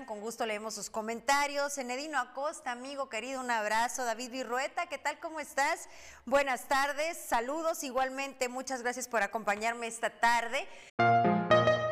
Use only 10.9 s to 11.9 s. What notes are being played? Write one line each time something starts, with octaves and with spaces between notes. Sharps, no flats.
A#2 F5
F3 G#3
A#2 D#5
D#5